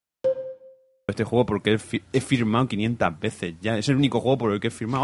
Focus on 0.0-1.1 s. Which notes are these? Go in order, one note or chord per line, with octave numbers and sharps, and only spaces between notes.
C5